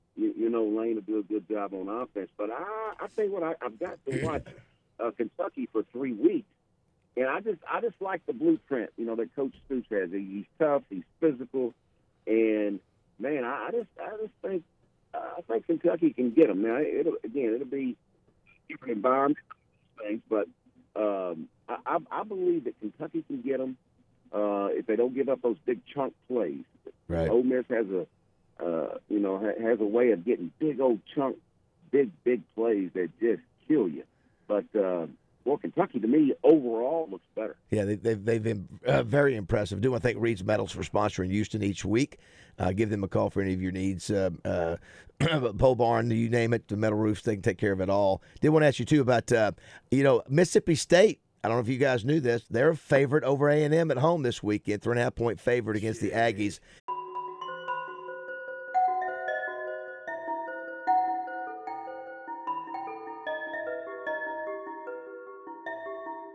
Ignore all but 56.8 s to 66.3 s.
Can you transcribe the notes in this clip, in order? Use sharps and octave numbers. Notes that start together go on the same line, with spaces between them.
F#4 B5
F#4
B5
F#4
C6
C5
C5 B5
F#4
C5
C5
C5
C5
F#5
F#4
E5
C5
C5 D#5
F#4
C5
C5
E4 E5
E4
C5
C5
E4 F#5
E4
C5
A4
E4 G5
C5
C5
E4
E4 B5
E4
G5
A4
E4
E4 D#5
E4
E5
B4
G4
E4 D#5
E4
G4
E4
B4
G4
G4
E4
E4 E5
G4
E4